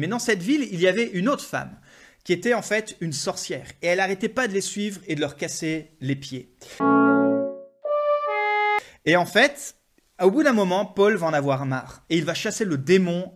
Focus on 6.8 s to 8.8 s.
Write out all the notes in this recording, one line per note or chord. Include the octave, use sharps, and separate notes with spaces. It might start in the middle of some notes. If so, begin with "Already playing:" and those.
Already playing: B2 F#3 A3 C#4
C#5
D5
G#4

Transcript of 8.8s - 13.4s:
Et en fait, au bout d'un moment, Paul va en avoir marre, et il va chasser le démon